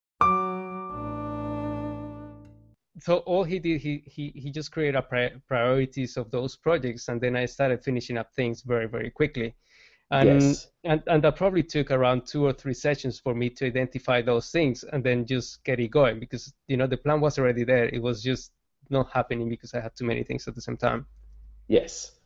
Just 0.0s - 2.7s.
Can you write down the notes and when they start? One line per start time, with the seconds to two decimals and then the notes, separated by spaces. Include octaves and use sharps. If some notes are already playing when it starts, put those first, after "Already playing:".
0.21 F#3 D6
0.91 A1 D4